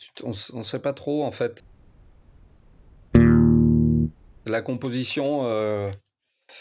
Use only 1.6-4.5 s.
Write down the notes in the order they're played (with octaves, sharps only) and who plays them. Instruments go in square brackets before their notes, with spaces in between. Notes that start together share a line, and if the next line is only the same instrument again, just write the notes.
[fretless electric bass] D#2 A#2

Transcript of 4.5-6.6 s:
La composition. Euh